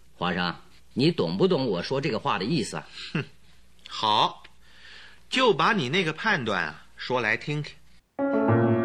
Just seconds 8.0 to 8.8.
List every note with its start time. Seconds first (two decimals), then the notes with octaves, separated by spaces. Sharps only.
8.19 C#4
8.33 A3
8.48 A#2
8.63 C#4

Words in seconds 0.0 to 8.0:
华生，你懂不懂我说这个话的意思啊？哼，好，就把你那个判断啊说来听听，